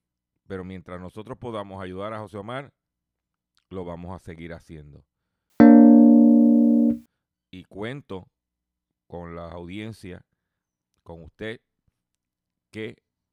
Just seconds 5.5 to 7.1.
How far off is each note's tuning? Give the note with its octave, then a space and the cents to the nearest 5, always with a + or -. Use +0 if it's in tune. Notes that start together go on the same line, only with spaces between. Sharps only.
A#3 +0 D4 +0 C#5 +0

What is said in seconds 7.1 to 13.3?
Y cuento con la audiencia, con usted, que